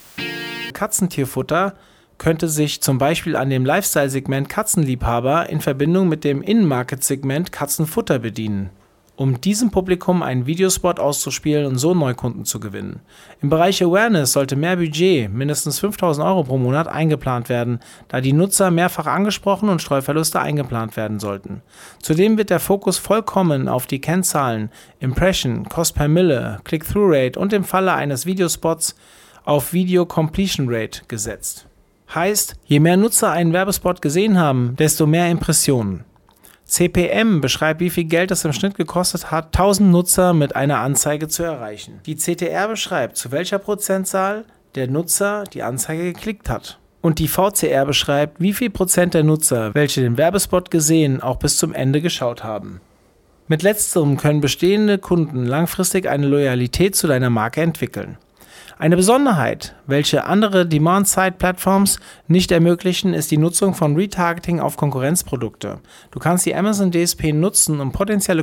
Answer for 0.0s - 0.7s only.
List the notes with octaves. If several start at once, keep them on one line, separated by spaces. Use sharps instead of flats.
D3 F3 A#3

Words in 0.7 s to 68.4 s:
Katzentierfutter könnte sich zum Beispiel an dem Lifestyle-Segment Katzenliebhaber in Verbindung mit dem In-Market-Segment Katzenfutter bedienen um diesem Publikum einen Videospot auszuspielen und so Neukunden zu gewinnen. Im Bereich Awareness sollte mehr Budget, mindestens 5000 Euro pro Monat, eingeplant werden, da die Nutzer mehrfach angesprochen und Streuverluste eingeplant werden sollten. Zudem wird der Fokus vollkommen auf die Kennzahlen Impression, Cost per Mille, Click-Through-Rate und im Falle eines Videospots auf Video Completion Rate gesetzt. Heißt, je mehr Nutzer einen Werbespot gesehen haben, desto mehr Impressionen. CPM beschreibt, wie viel Geld es im Schnitt gekostet hat, 1000 Nutzer mit einer Anzeige zu erreichen. Die CTR beschreibt, zu welcher Prozentzahl der Nutzer die Anzeige geklickt hat. Und die VCR beschreibt, wie viel Prozent der Nutzer, welche den Werbespot gesehen, auch bis zum Ende geschaut haben. Mit letzterem können bestehende Kunden langfristig eine Loyalität zu deiner Marke entwickeln. Eine Besonderheit, welche andere Demand-Side-Plattforms nicht ermöglichen, ist die Nutzung von Retargeting auf Konkurrenzprodukte. Du kannst die Amazon DSP nutzen, um potenzielle